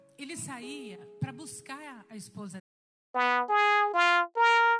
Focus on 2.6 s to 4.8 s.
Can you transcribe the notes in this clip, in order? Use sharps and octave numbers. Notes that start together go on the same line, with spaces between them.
B3
G#4
F4
A#4